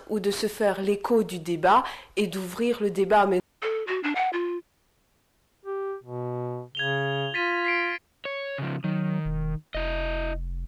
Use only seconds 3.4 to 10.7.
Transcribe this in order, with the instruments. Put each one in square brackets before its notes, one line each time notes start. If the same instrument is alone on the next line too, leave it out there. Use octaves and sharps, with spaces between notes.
[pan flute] A4
F#4
D4
F#5
F4
[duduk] G4
B2
[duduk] C#3 [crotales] G#6 F7 G7
[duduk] F4 [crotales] A6 B6 D#7
[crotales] B6 C7 D7
[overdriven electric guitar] C#5
C#3 F3
[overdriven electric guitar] D#3 [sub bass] F#3
[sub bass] E1
[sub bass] F1 [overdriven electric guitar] E4 D#5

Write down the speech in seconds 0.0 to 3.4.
ou de se faire l'écho du débat et d'ouvrir le débat, mais